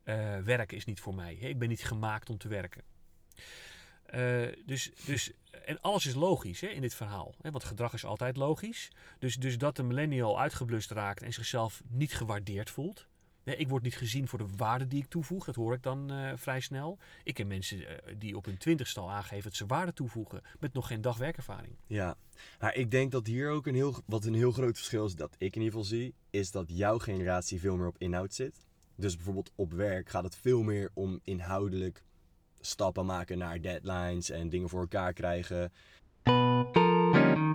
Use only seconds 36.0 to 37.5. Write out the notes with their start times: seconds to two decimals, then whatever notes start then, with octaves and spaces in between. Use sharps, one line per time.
36.27 B2 B4
36.76 F3 A4 A#4
37.13 D3 F3 G3 A#3 C#4 D#4
37.36 D#3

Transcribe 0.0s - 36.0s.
werken is niet voor mij. Ik ben niet gemaakt om te werken. Uh, dus, dus, en alles is logisch hè, in dit verhaal. Hè, want gedrag is altijd logisch. Dus, dus dat de millennial uitgeblust raakt en zichzelf niet gewaardeerd voelt. Ik word niet gezien voor de waarde die ik toevoeg. Dat hoor ik dan uh, vrij snel. Ik ken mensen uh, die op hun twintigste al aangeven dat ze waarde toevoegen. Met nog geen dag werkervaring. Ja, maar ik denk dat hier ook een heel, wat een heel groot verschil is, dat ik in ieder geval zie, is dat jouw generatie veel meer op inhoud zit. Dus bijvoorbeeld op werk gaat het veel meer om inhoudelijk stappen maken naar deadlines en dingen voor elkaar krijgen.